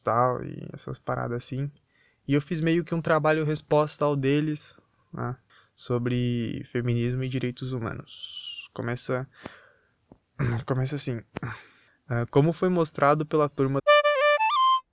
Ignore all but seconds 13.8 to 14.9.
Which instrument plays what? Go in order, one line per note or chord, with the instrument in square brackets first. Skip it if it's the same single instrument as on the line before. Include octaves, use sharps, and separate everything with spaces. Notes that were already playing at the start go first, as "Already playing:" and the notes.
[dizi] D5
D5
C5
D5
A5
D6
C6